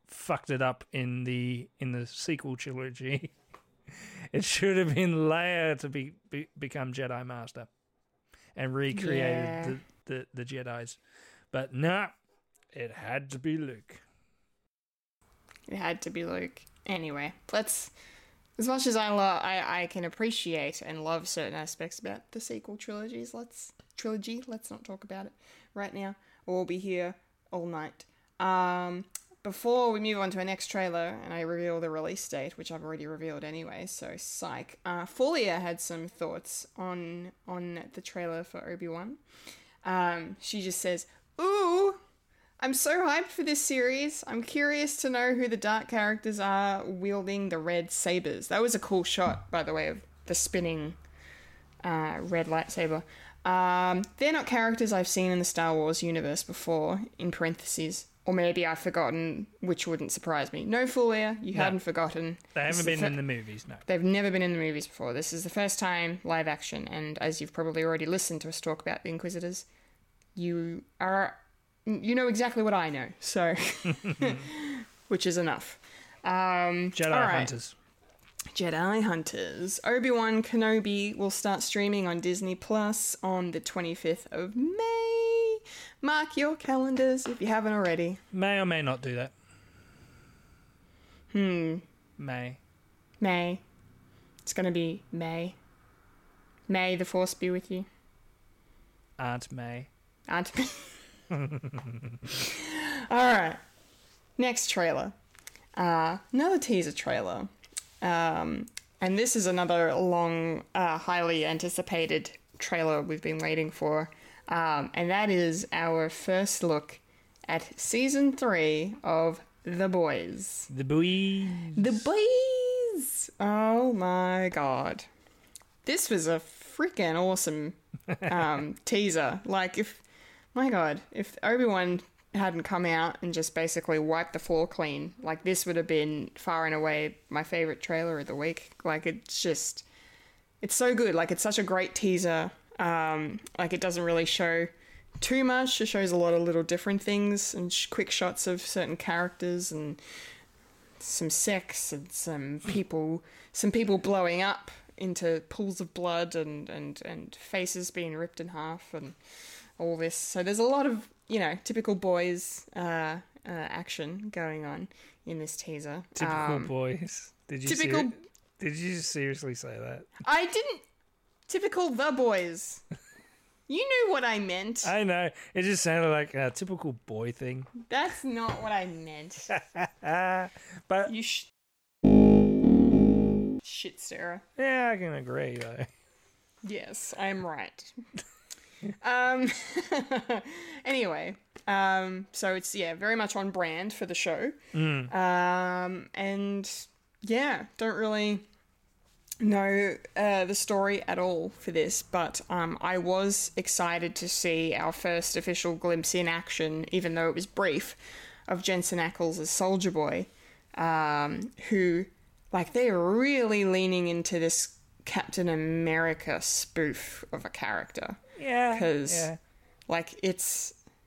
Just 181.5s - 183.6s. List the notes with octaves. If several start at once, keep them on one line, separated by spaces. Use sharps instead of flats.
G#1
D#1
G#1